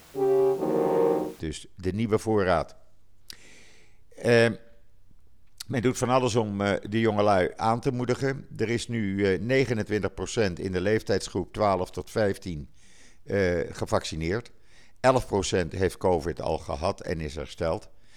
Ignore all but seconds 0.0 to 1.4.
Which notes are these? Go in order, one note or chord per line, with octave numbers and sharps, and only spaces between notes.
C#3 G4
D#2 D3 D#3 F3 F#3 A#3